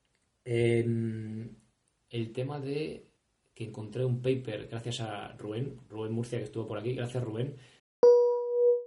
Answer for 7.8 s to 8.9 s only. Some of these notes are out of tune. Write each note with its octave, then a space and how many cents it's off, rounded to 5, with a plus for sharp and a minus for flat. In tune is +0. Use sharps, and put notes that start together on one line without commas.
B4 -35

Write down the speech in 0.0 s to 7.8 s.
Em, el tema de que encontré un paper gracias a Rubén, Rubén Murcia que estuvo por aquí, gracias Rubén,